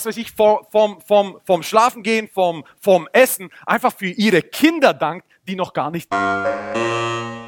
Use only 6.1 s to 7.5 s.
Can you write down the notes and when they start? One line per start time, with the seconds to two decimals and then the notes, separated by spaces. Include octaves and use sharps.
6.12 G2 F5 F6
6.45 G#2 C#5
6.74 A#2